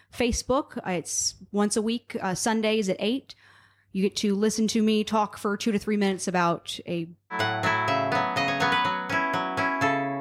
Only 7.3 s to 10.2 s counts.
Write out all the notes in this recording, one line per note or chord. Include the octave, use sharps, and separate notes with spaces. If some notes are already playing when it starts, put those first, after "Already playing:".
Already playing: F#3 A3 E4
A2 F#5
F#3 A3 E4
C#3 E5
F#3 B3
C#3 D#5
C#5
F#3 B3 C#5
B4
F#3
C#4 E4
F#3
C#4 E4
C#3 A4